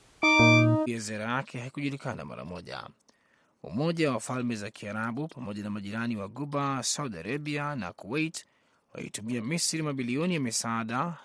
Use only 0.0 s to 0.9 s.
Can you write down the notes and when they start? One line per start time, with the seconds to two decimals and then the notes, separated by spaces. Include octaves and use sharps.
0.23 D#4 D6
0.39 A#2